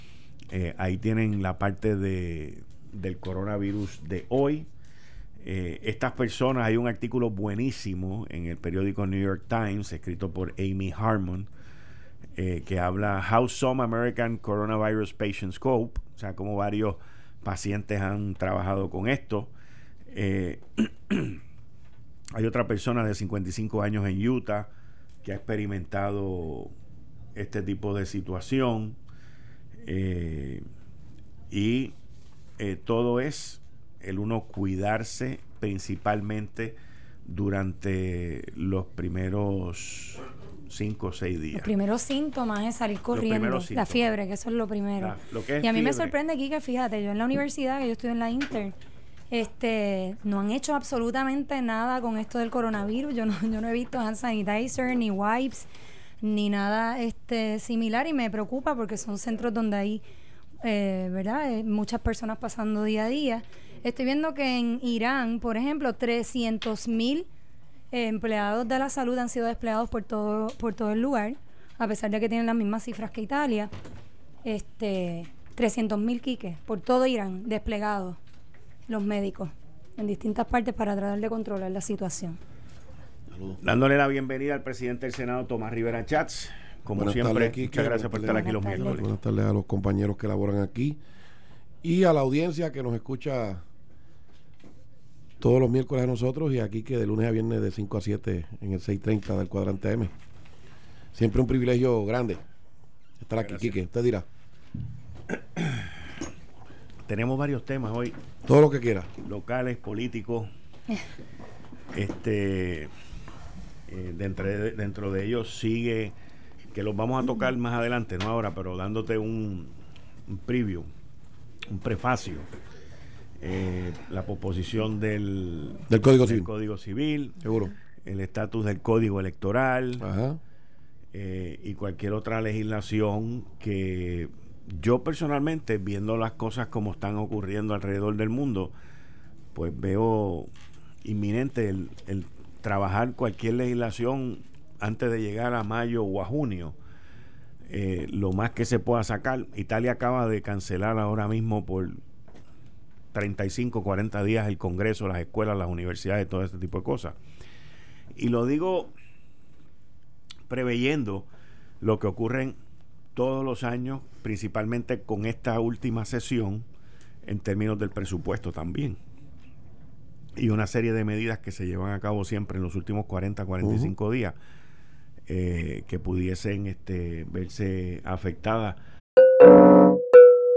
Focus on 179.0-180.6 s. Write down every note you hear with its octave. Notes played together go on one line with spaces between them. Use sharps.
C5
F2 C#3 F#3 B3 D4 B4
B4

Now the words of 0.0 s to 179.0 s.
eh, ahí tienen la parte de, del coronavirus de hoy. Eh, estas personas, hay un artículo buenísimo en el periódico New York Times, escrito por Amy Harmon, eh, que habla How Some American Coronavirus Patients Cope, o sea, como varios pacientes han trabajado con esto. Eh, hay otra persona de 55 años en Utah que ha experimentado este tipo de situación. Y todo es el uno cuidarse principalmente durante los primeros cinco o seis días. Los primeros síntomas es salir corriendo, la fiebre, que eso es lo primero. y a mí me sorprende aquí que, fíjate, yo en la universidad, que yo estoy en la Inter, este, no han hecho absolutamente nada con esto del coronavirus. Yo no, yo no he visto hand sanitizer, ni wipes, ni nada este, similar y me preocupa porque son centros donde hay, eh, ¿verdad? Eh, muchas personas pasando día a día. Estoy viendo que en Irán, por ejemplo, 300 mil empleados de la salud han sido desplegados por todo, por todo el lugar, a pesar de que tienen las mismas cifras que Italia. Este, 300 mil quiques por todo Irán desplegados, los médicos, en distintas partes para tratar de controlar la situación. Dándole la bienvenida al presidente del Senado, Tomás Rivera Chats. Como siempre, muchas gracias por estar aquí los miércoles. Buenas tardes a los compañeros que laboran aquí y a la audiencia que nos escucha todos los miércoles a nosotros y aquí que de lunes a viernes de 5 a 7 en el 630 del cuadrante M. Siempre un privilegio grande estar aquí, Quique. Usted dirá. Tenemos varios temas hoy. Todo lo que quiera. Locales, políticos. este eh, dentro, de, dentro de ellos sigue, que los vamos a tocar más adelante, no ahora, pero dándote un, un preview, un prefacio eh, la proposición del, del, Código, Civil. Código Civil, seguro, el estatus del Código Electoral eh, y cualquier otra legislación que yo personalmente, viendo las cosas como están ocurriendo alrededor del mundo, pues veo inminente el, el trabajar cualquier legislación antes de llegar a mayo o a junio. Eh, lo más que se pueda sacar. Italia acaba de cancelar ahora mismo por 35, 40 días el Congreso, las escuelas, las universidades, todo este tipo de cosas. Y lo digo preveyendo lo que ocurre todos los años, principalmente con esta última sesión, en términos del presupuesto también. Y una serie de medidas que se llevan a cabo siempre en los últimos 40, 45 días, eh, que pudiesen este, verse afectadas